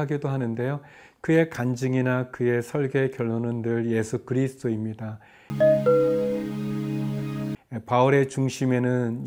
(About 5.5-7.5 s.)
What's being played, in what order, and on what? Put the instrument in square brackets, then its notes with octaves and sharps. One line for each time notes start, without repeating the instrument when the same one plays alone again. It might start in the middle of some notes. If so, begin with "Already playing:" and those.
Already playing: [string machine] C#3 G#3 D#4 G#4
[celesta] D#5
B4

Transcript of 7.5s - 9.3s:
바울의 중심에는